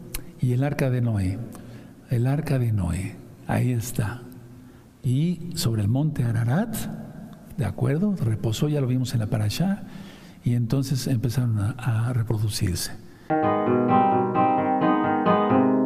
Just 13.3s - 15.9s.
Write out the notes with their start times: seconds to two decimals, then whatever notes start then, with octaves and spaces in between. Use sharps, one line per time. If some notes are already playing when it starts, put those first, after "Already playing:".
Already playing: D#3
13.43 G#3 B3
13.66 B2
13.88 G3 C4 D#4
14.12 B2
14.34 G3 C4 D#4
14.58 D#3
14.81 G#3 B3 D#4
15.04 D#3
15.26 G#3 B3 D#4
15.50 C3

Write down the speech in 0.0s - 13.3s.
Y el arca de Noé, el arca de Noé, ahí está. Y sobre el monte Ararat, ¿de acuerdo? Reposó, ya lo vimos en la parasha, y entonces empezaron a, reproducirse.